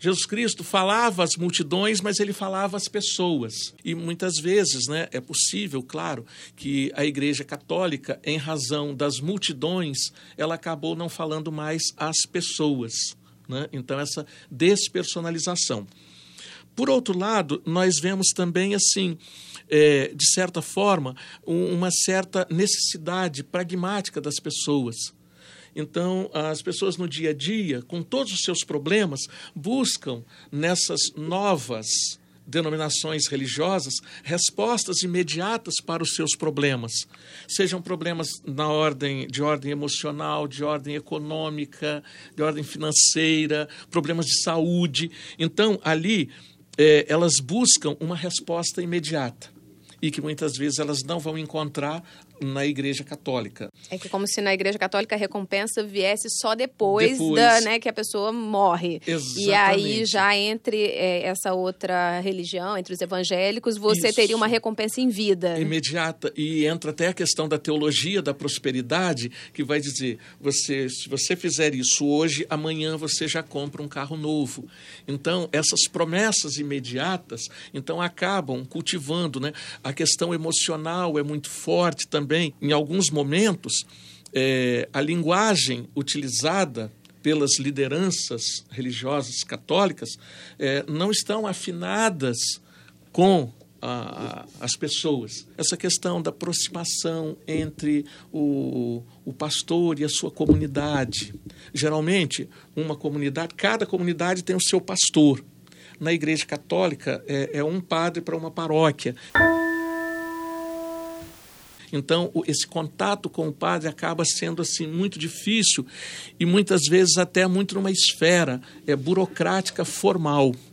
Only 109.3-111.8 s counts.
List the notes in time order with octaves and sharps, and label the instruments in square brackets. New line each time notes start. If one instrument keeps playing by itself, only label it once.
[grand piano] E4 A6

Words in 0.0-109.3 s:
Jesus Cristo falava às multidões, mas ele falava às pessoas. E muitas vezes, né, é possível, claro, que a Igreja Católica, em razão das multidões, ela acabou não falando mais às pessoas. Né? Então, essa despersonalização. Por outro lado, nós vemos também, assim, é, de certa forma, um, uma certa necessidade pragmática das pessoas. Então, as pessoas no dia a dia, com todos os seus problemas, buscam nessas novas denominações religiosas respostas imediatas para os seus problemas, sejam problemas na ordem de ordem emocional, de ordem econômica, de ordem financeira, problemas de saúde. Então, ali é, elas buscam uma resposta imediata e que muitas vezes elas não vão encontrar na Igreja Católica. É que como se na Igreja Católica a recompensa viesse só depois, depois. da, né, que a pessoa morre. Exatamente. E aí já entre é, essa outra religião, entre os evangélicos, você Isso. teria uma recompensa em vida. Imediata. E entra até a questão da teologia da prosperidade, que vai dizer, você, se você fizer isso hoje, amanhã você já compra um carro novo. Então, essas promessas imediatas, então acabam cultivando, né? A questão emocional é muito forte também também, em alguns momentos, é, a linguagem utilizada pelas lideranças religiosas católicas é, não estão afinadas com a, as pessoas. Essa questão da aproximação entre o, o pastor e a sua comunidade. Geralmente, uma comunidade, cada comunidade tem o seu pastor na Igreja Católica é, é um padre para uma paróquia.